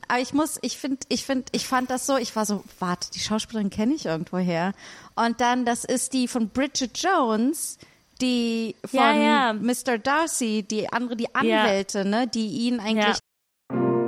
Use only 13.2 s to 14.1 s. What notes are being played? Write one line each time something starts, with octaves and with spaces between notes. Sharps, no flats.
C3 G3 A#3 F4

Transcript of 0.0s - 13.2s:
aber ich muss, ich finde, ich finde, ich fand das so, ich war so, warte, die Schauspielerin kenne ich irgendwoher. Und dann, das ist die von Bridget Jones, die von Ja, ja. Mr. Darcy, die andere, die Ja. Anwälte, ne, die ihn eigentlich Ja.